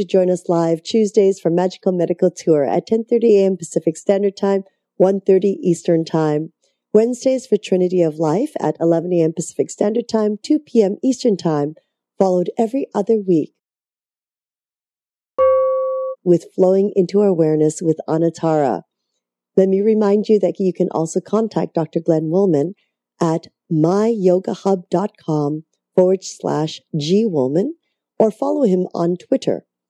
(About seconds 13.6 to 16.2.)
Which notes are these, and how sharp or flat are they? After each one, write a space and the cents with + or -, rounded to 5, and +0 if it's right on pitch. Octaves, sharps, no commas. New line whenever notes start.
C5 +0 C#6 +30